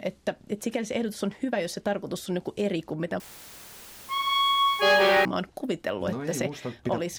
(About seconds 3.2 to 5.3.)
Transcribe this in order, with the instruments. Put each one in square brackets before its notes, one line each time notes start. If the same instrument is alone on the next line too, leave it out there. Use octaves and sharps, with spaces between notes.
[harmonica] C#6
[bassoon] G3 [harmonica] G#4 G#5
[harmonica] F#3 G4 A#5